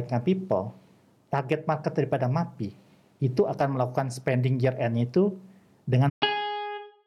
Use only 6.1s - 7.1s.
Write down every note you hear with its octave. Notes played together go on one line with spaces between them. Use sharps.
G#4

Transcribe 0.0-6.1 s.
income people, target market daripada MAPI itu akan melakukan spending year end itu dengan